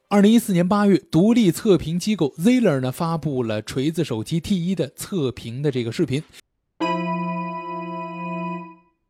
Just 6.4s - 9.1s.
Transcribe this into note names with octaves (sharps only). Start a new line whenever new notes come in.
F3 E4 B5 D#7